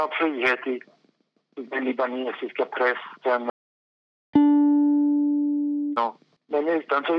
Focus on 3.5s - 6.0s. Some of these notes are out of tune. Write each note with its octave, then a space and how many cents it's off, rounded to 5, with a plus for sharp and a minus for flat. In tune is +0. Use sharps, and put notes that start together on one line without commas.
D4 -15